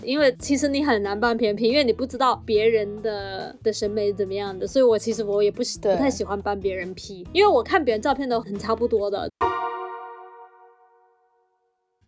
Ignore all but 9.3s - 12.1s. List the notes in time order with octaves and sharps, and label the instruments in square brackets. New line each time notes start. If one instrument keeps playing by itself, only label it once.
[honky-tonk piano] F#4 A#4 F5 A#5 C6 D6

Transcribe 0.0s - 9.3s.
因为其实你很难帮别人 P，因为你不知道别人的的审美怎么样的。所以我其实我也不喜不太喜欢帮别人 P，因为我看别人照片都很差不多的。